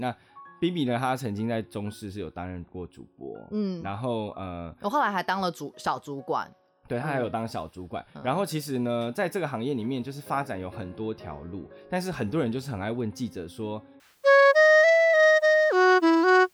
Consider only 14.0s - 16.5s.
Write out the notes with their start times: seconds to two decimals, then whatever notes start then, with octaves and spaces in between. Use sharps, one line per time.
14.24 C#5
14.54 D#5
14.84 E5
15.14 D#5
15.42 D#5
15.72 F#4
16.02 E4
16.24 F#4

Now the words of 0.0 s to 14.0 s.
那 B B 呢，他曾经在中视是有担任过主播，嗯然后呃，我后来还当了主小主管，对他还有当小主管。然后其实呢，在这个行业里面，就是发展有很多条路，但是很多人就是很爱问记者说，